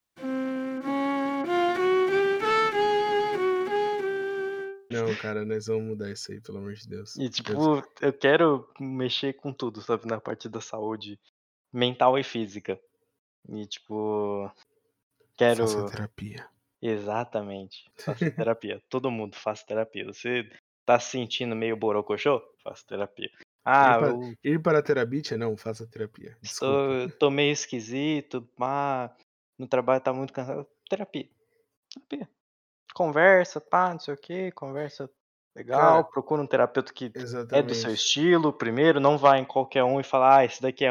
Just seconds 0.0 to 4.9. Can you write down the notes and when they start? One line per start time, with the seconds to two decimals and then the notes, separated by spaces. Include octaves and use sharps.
0.20 C4
0.83 C#4
1.47 F4
1.79 F#4
2.11 G4
2.43 A4
2.76 G#4
3.38 F#4
3.70 G#4
4.03 G4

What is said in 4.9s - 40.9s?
não, cara, nós vamos mudar isso aí, pelo amor de Deus. E, tipo, Deus. eu quero mexer com tudo, sabe? Na parte da saúde mental e física. E, tipo. Quero. Faça terapia. Exatamente. Faça terapia. Todo mundo faz terapia. Você tá se sentindo meio borocochô? Faça terapia. Ah, ir para, eu... ir para a terapia? Não, faça terapia. Estou, tô meio esquisito, mas no trabalho tá muito cansado. Terapia. Terapia. Conversa, pá, não sei o que, conversa legal, Cara, procura um terapeuta que exatamente. é do seu estilo primeiro, não vai em qualquer um e falar, ah, esse daqui é